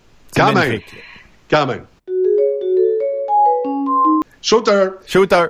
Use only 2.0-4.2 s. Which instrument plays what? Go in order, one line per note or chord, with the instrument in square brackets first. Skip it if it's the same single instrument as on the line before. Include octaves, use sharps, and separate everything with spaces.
[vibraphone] F#4
G#4
C#5
F#4
A4
C#5
G#5
B4
C#4
C6
D#4